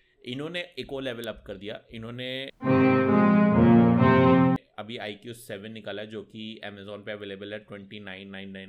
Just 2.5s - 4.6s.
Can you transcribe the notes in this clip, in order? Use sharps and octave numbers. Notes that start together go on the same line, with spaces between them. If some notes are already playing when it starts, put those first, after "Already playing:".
G#2 C3 D#3 C4
A#2 F3 G#3
F2 A#2 C#3 F3 A#3
F#2 C3 F3 C4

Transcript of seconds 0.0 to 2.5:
इन्होंने एक और लेवल अप कर दिया। इन्होंने